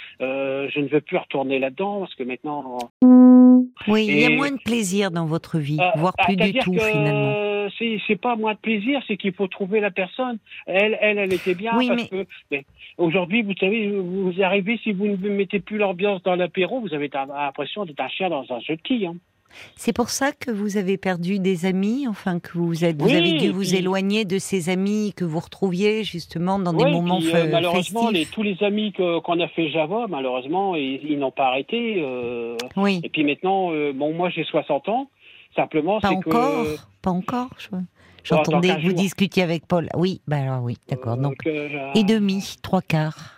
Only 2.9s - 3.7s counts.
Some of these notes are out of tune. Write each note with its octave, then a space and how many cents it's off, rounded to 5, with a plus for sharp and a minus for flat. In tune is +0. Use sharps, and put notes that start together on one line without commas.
B3 +30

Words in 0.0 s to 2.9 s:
euh, je ne veux plus retourner là-dedans parce que maintenant.